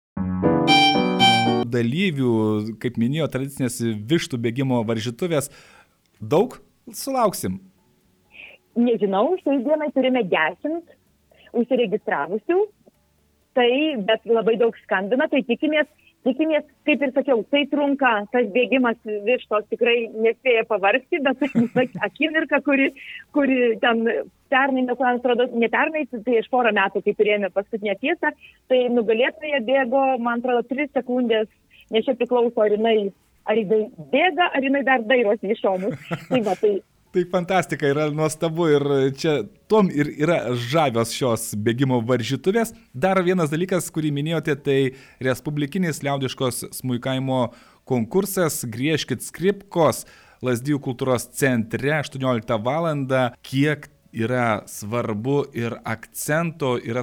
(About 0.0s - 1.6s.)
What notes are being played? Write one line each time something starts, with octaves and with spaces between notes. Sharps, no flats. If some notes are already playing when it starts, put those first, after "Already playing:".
F#2
C#3 E3 B3 D4
D3 G5
F#3 B3 D4
A#2 G5
A#3 D4 F#4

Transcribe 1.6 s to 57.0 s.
dalyvių, kaip minėjo, tradicinės vištų bėgimo varžytuvės, daug sulauksim? Nežinau, šiai dienai turime dešimt užsiregistravusių, tai, bet labai daug skambina, tai tikimės, tikimės, kaip ir sakiau, tai trunka, tas bėgimas vištos tikrai nespėja pavargti, bet akimirka, kuri, kuri ten pernai, mes man atrodo, ne pernai, tai iš porą metų, kai turėjome paskutinę tiesą, tai nugalėtoje bėgo, man atrodo, 3 sekundės, nes čia priklauso, ar jinai, ar jinai bėga, ar jinai dar dairosi iš šonus. Tai, va, tai Tai fantastika yra nuostabu ir čia tom ir yra žavios šios bėgimo varžytuvės. Dar vienas dalykas, kurį minėjote, tai Respublikinis liaudiškos smūkaimo konkursas Grieškit skripkos Lasdijų kultūros centre 18 val. Kiek yra svarbu ir akcento yra